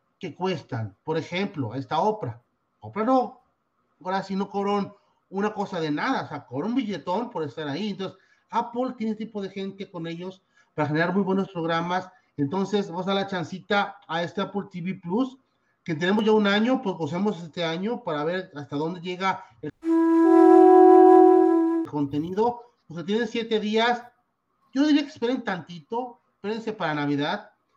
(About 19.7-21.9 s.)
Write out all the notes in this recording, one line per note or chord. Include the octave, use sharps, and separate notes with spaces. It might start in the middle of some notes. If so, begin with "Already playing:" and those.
E4
F#4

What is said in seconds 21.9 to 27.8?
contenido. Pues tiene siete días. Yo diría que esperen tantito, espérense para Navidad.